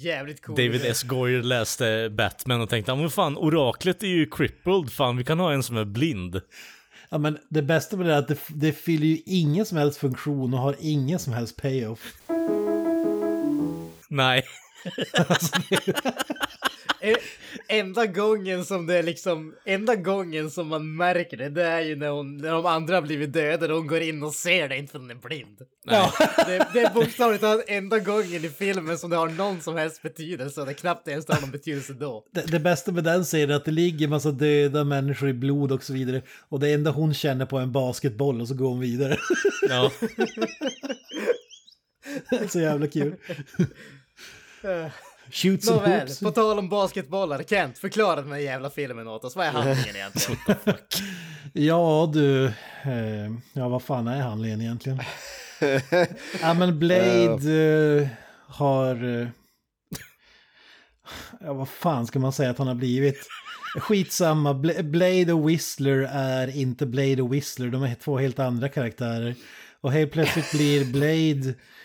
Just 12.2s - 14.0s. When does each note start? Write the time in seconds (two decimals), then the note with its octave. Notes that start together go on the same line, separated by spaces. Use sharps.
12.29 E4
12.47 G#3
12.67 E4
12.85 E4
13.04 G#3
13.22 E4
13.41 D3
13.59 E2